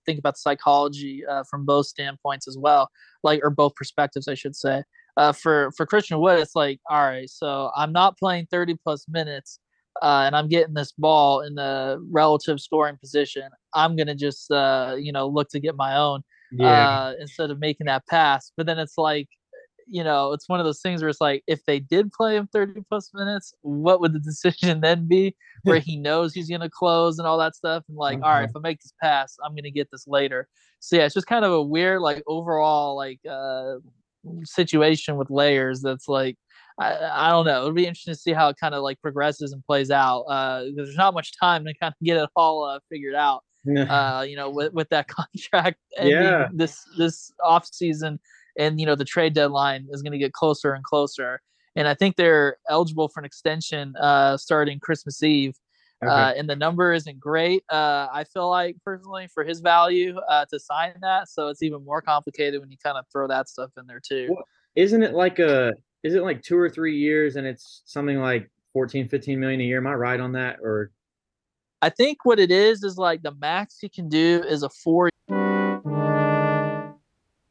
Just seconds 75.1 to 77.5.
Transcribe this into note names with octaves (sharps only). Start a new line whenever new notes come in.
G3 C4 D4 F#4 B4
D3 D#3 G#3 D4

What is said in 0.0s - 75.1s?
think about psychology uh from both standpoints as well, like or both perspectives, I should say. Uh for for Christian Wood, it's like, all right, so I'm not playing 30 plus minutes uh, and I'm getting this ball in the relative scoring position, I'm gonna just uh, you know look to get my own yeah. uh, instead of making that pass. But then it's like, you know, it's one of those things where it's like, if they did play him 30 plus minutes, what would the decision then be? Where he knows he's going to close and all that stuff. And like, uh-huh. all right, mm-hmm. if I make this pass, I'm going to get this later. So yeah, it's just kind of a weird, like, overall, like, uh, situation with layers that's like, I, I don't know. It'll be interesting to see how it kind of like progresses and plays out. Uh, there's not much time to kind of get it all uh, figured out uh, you know, with, with that contract yeah. this this off season, and you know the trade deadline is going to get closer and closer. And I think they're eligible for an extension uh, starting Christmas Eve. Okay. Uh, and the number isn't great. Uh, I feel like personally for his value uh, to sign that, so it's even more complicated when you kind of throw that stuff in there too. Well, isn't it like a? Is it like two or three years, and it's something like 14, 15 million a year? Am I right on that, or I think what it is is like the max he can do is a four